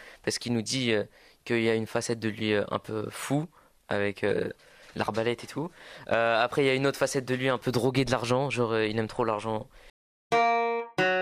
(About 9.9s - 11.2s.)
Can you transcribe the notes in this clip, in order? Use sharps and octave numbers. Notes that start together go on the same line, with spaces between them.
A#3
F#3